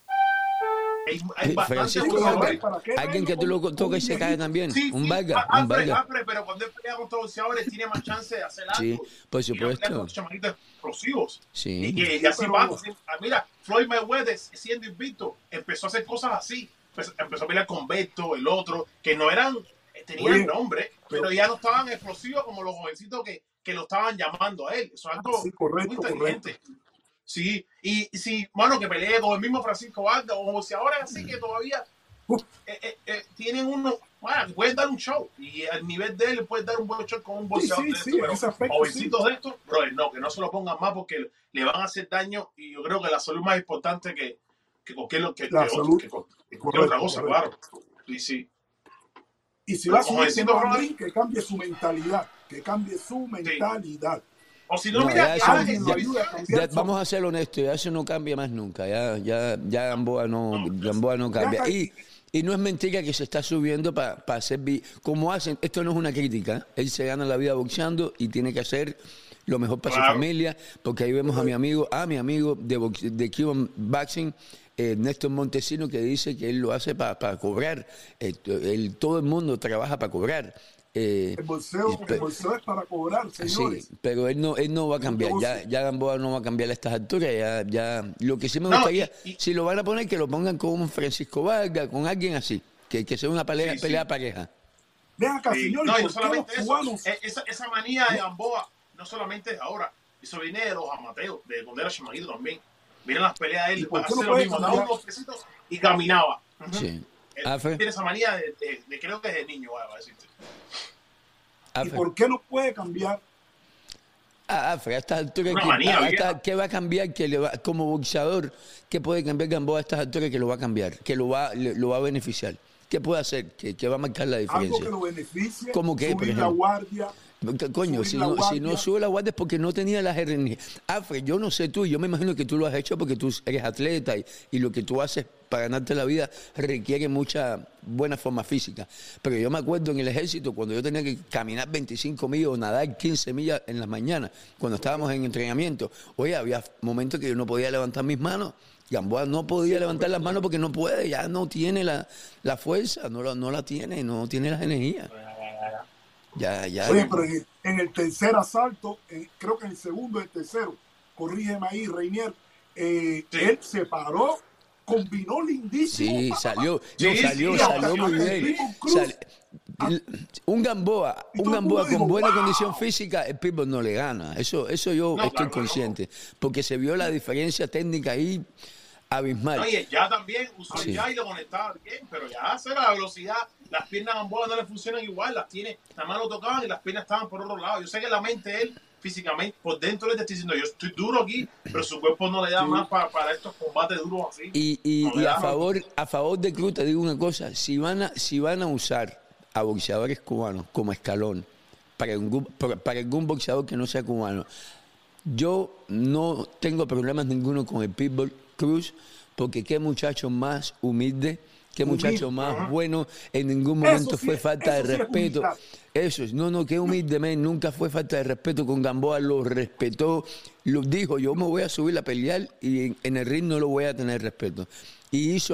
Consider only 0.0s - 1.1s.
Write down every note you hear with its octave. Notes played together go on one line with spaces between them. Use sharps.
G5
A4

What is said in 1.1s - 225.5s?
hay, hay Sí, bastantes Francisco boxeadores. Vargas. ¿Para qué alguien que tú lo toques y se cae también, Sí, un sí, Vargas, a- un Vargas. Pero cuando él pelea contra boxeadores tiene más chance de hacer algo. Sí, por supuesto. con chamaquitos explosivos. Sí. Y, y así pero- va. Ah, Mira, Floyd Mayweather, siendo invicto, empezó a hacer cosas así. Empezó, empezó a pelear con Beto, el otro, que no eran, eh, tenían Oye, nombre, pero ya no estaban explosivos como los jovencitos que, que lo estaban llamando a él. Eso es algo Sí, correcto, muy inteligente. Sí, y, y si, bueno, que pelee con el mismo Francisco Vargas o boxeadores así que todavía eh, eh, eh, tienen uno, bueno, que pueden dar un show y al nivel de él le pueden dar un buen show con un Sí, boxeador sí, de sí, estos, en pero jovencitos de estos, brother, no, que no se lo pongan más porque le van a hacer daño y yo creo que la salud más importante que, que cualquier, que, que otro- que cualquier Correcto, otra cosa, correcto. claro. Sí, sí. Y si va a subir que cambie su mentalidad. Que cambie su mentalidad. O si no, No, mira, ya ya- Ya, vamos a ser honestos, ya eso no cambia más nunca, ya, ya, ya Gamboa no, Gamboa no cambia. Y, y no es mentira que se está subiendo para hacer, vi- como hacen, esto no es una crítica, él se gana la vida boxeando y tiene que hacer lo mejor para su familia, porque ahí vemos a mi amigo, a mi amigo de, box- de Cuban Boxing, eh, Néstor Montesino, que dice que él lo hace para cobrar, Eh, él- todo el mundo trabaja para cobrar. Eh, El bolseo, el bolseo es para cobrar, señores. Sí, pero él no, él no va a cambiar. Ya, ya Gamboa no va a cambiar a estas alturas. Ya, ya, lo que sí me No, gustaría, y- y- si lo van a poner, que lo pongan con Francisco Vargas, con alguien así, que, que sea una pelea, Sí, sí. pelea pareja. Ven acá, Sí, señores, no, y ¿por no qué solamente eso, eh, esa, esa manía de Gamboa no solamente es ahora, eso viene de los amateos, de cuando era chamaguito también. Miren las peleas de ¿Y él, por qué hace no lo mismo, daba unos pesitos y caminaba. Ujú. Sí. Él Afe, tiene esa manía de, de- de- creo que es de niño, voy a decirte. ¿Y por qué no puede cambiar? Ah, ah, a estas alturas, Una que- manía, a esta- ¿qué va a cambiar? Que le va, como boxeador, ¿qué puede cambiar Gamboa a estas alturas que lo va a cambiar? Que lo va, le- lo va a beneficiar. ¿Qué puede hacer? Que, que va a marcar la Algo diferencia. que lo beneficie, ¿Cómo qué, por subir la ejemplo? guardia. ¿Qué Coño, si no, si no sube la guardia es porque no tenía las herramientas. Alfred, yo no sé tú, yo me imagino que tú lo has hecho porque tú eres atleta y, y lo que tú haces para ganarte la vida requiere mucha buena forma física. Pero yo me acuerdo en el ejército cuando yo tenía que caminar 25 millas o nadar 15 millas en las mañanas, cuando estábamos en entrenamiento. Oye, había momentos que yo no podía levantar mis manos. Gamboa no podía levantar las manos porque no puede, ya no tiene la, la fuerza, no la, no la tiene, no tiene las energías. Ya, ya. Oye, pero en el, en el tercer asalto, en- creo que en el segundo y el tercero, corrígeme ahí, Reinier, eh, Sí. él se paró, combinó lindísimo. Sí, salió, Sí, no, sí, salió, sí, salió muy bien. Sal- un Gamboa, un Gamboa con dijo, buena "Wow". condición física, el Pitbull no le gana. Eso, eso yo No, estoy claro, consciente, porque se vio la diferencia técnica ahí abismal. Oye, ya también usó Sí. ya y lo conectaba bien, pero ya hace la velocidad, las piernas a Gamboa no le funcionan igual, las tiene, nada más lo tocaban y las piernas estaban por otro lado. Yo sé que la mente él, físicamente, por dentro le está diciendo, yo estoy duro aquí, pero su cuerpo no le da Sí. más para, para estos combates duros así. Y, y- No y a favor a favor de Cruz te digo una cosa, si van a, si van a usar a boxeadores cubanos como escalón para algún, para para algún boxeador que no sea cubano, yo no tengo problemas ninguno con el Pitbull Cruz, porque qué muchacho más humilde, qué muchacho más bueno, en ningún momento sí fue falta de sí respeto. Eso es, no, no, qué humilde, men, nunca fue falta de respeto con Gamboa, lo respetó, lo dijo, yo me voy a subir a pelear y en, en el ring no lo voy a tener respeto. Y hizo